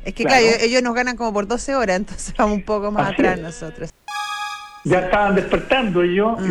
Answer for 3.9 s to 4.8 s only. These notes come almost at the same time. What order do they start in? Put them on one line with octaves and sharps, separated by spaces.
G#5 D6 G#6 D#6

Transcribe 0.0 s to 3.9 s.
Es que claro, ellos nos ganan como por 12 horas, entonces vamos un poco más Así atrás es. nosotros.